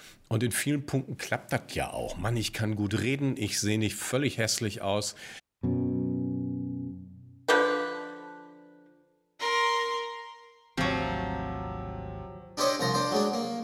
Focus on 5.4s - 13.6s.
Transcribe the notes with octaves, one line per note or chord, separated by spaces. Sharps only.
F#2 B2
D3 F3 D4 B4
A#4 C6
G#1 D2 C3 F3 F#3
D4 E4 G4 C5 C#5 D#5
C2 F3 A#5 C6
D4 C5
F#3 G#3 D4
A#3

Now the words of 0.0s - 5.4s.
Und in vielen Punkten klappt das ja auch. Mann, ich kann gut reden, ich sehe nicht völlig hässlich aus,